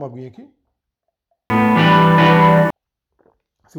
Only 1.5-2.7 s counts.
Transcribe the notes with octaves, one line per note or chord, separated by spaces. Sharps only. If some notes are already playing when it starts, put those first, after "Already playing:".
Already playing: A2 B3
E3 G3 D4 G4 B4
E3 G3 D4 F#4 B4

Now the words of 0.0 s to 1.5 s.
uma aguinha aqui.